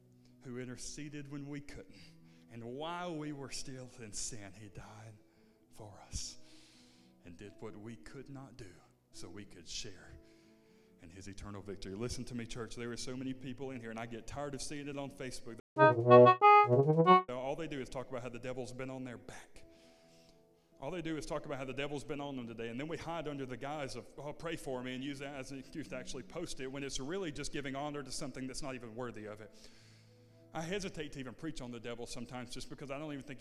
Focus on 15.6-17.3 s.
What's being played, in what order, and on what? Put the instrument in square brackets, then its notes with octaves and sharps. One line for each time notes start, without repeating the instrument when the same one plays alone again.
[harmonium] C#3 [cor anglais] D#4
[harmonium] B2
A#2
B2
[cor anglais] F#4
F#4
G#4
[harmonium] B2
C#3
D#3
E3
[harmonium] F#3 [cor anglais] F#4